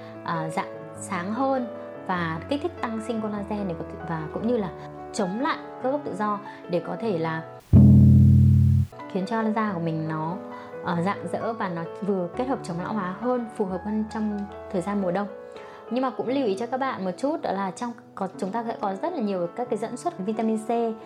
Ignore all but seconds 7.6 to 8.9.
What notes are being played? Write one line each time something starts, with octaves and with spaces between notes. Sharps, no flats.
F#2 C3 G#3 D4